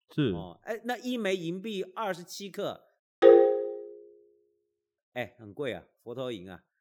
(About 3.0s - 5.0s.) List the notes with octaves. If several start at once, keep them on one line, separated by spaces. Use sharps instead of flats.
F4 G#4 A#4 C5 G5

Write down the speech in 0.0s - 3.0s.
是哦，哎，那一枚银币二十七克，